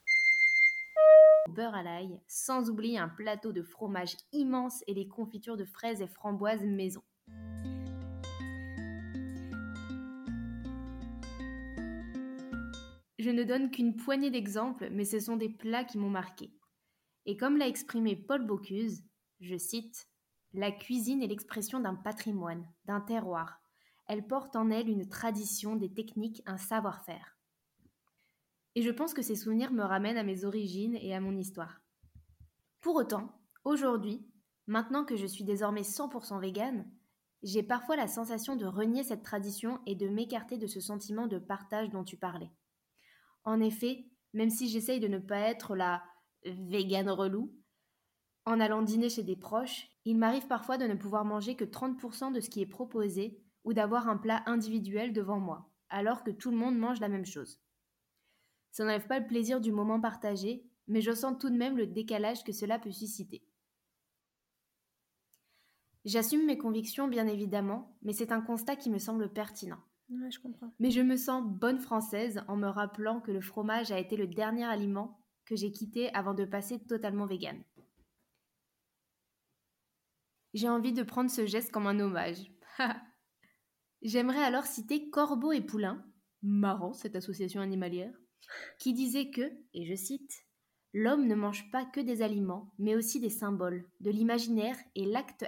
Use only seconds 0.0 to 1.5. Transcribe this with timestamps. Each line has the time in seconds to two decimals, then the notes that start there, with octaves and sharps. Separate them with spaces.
0.07 C7
0.96 D#5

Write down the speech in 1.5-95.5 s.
beurre à l'ail, sans oublier un plateau de fromage immense et les confitures de fraises et framboises maison. Je ne donne qu'une poignée d'exemples, mais ce sont des plats qui m'ont marqué. Et comme l'a exprimé Paul Bocuse, je cite La cuisine est l'expression d'un patrimoine, d'un terroir. Elle porte en elle une tradition, des techniques, un savoir-faire. Et je pense que ces souvenirs me ramènent à mes origines et à mon histoire. Pour autant, aujourd'hui, maintenant que je suis désormais 100% végane, j'ai parfois la sensation de renier cette tradition et de m'écarter de ce sentiment de partage dont tu parlais. En effet, même si j'essaye de ne pas être la vegan relou, en allant dîner chez des proches, il m'arrive parfois de ne pouvoir manger que 30% de ce qui est proposé ou d'avoir un plat individuel devant moi, alors que tout le monde mange la même chose. Ça n'enlève pas le plaisir du moment partagé, mais je sens tout de même le décalage que cela peut susciter. J'assume mes convictions, bien évidemment, mais c'est un constat qui me semble pertinent. Mais je me sens bonne française en me rappelant que le fromage a été le dernier aliment que j'ai quitté avant de passer totalement vegan. J'ai envie de prendre ce geste comme un hommage. J'aimerais alors citer Corbeau et Poulain, marrant cette association animalière, qui disait que, et je cite, L'homme ne mange pas que des aliments, mais aussi des symboles, de l'imaginaire et l'acte